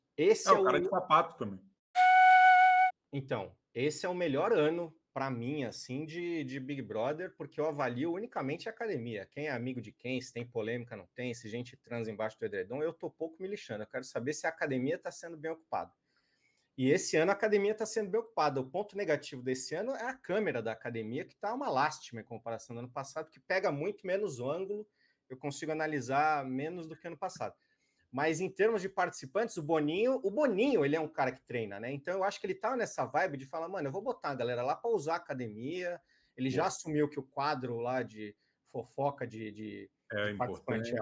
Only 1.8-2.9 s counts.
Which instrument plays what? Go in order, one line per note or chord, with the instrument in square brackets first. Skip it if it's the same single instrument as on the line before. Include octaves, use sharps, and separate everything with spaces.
[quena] F#5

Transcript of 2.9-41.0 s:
Então, esse é o melhor ano para mim, assim, de, de Big Brother, porque eu avalio unicamente a academia. Quem é amigo de quem, se tem polêmica, não tem, se gente transa embaixo do edredom, eu tô pouco me lixando. Eu quero saber se a academia está sendo bem ocupada. E esse ano a academia está sendo bem ocupada. O ponto negativo desse ano é a câmera da academia, que está uma lástima em comparação do ano passado, que pega muito menos o ângulo, eu consigo analisar menos do que ano passado. Mas em termos de participantes, o Boninho, o Boninho, ele é um cara que treina, né? Então eu acho que ele tá nessa vibe de falar, mano, eu vou botar a galera lá para usar a academia. Ele já assumiu que o quadro lá de fofoca de, de, é, de participante é